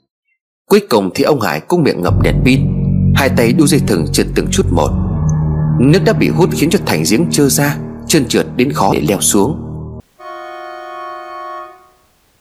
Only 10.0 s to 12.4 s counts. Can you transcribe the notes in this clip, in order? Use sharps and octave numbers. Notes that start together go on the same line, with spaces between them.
F4 F#4 D#5 C#6